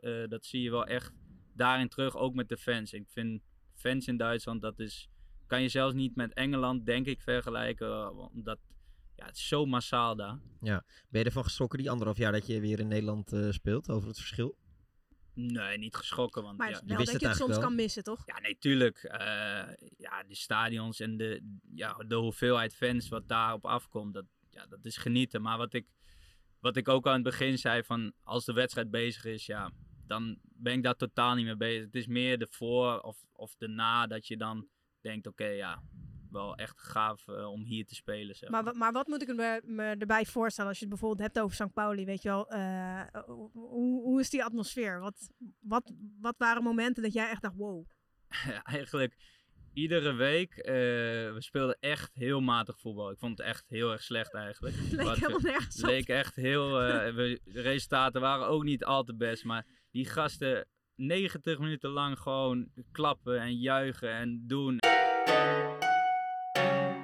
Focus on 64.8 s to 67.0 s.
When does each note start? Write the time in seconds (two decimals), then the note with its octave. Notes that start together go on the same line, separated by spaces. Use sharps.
64.83 E4 G4 A#4 B4 F5 F#5
65.27 D3 C#4 A4 B4 D#5
65.82 F#5
66.55 C#3 F#3 G3 C#4